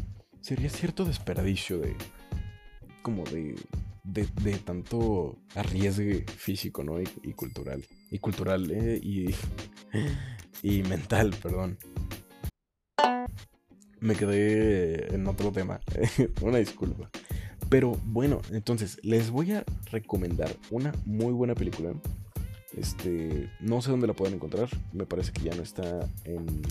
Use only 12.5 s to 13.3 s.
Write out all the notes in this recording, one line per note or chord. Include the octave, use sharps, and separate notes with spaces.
D4
B3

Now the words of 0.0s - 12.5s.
sería cierto desperdicio de, como de, de, tanto arriesgue físico, ¿no? Y, cultural. Y cultural, ¿eh? Y, y mental, perdón.